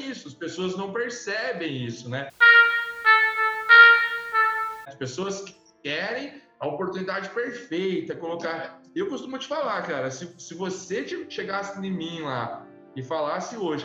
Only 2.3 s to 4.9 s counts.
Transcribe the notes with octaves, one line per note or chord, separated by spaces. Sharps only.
A#4
A4
A4
A#4
A4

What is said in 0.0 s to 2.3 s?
é isso, as pessoas não percebem isso, né?